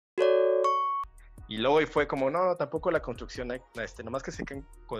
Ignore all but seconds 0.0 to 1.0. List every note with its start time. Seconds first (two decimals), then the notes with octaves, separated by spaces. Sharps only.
0.18 F#4 A4 C#5 D5
0.64 C#6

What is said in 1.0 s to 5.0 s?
Y luego fue como, no, tampoco la construcción, eh, este, nomás que se queden con